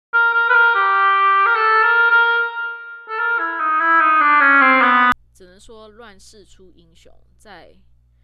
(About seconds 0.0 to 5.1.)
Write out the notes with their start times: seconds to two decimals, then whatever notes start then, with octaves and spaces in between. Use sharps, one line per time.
0.13 A#4
0.34 A#4
0.49 B4
0.54 A#4
0.75 G4
1.46 A#4
1.55 A4
1.83 A#4
2.10 A#4
3.08 A4
3.19 A#4
3.39 E4
3.60 D#4
3.80 E4
4.00 D#4
4.20 D4
4.40 C#4
4.61 C4
4.82 B3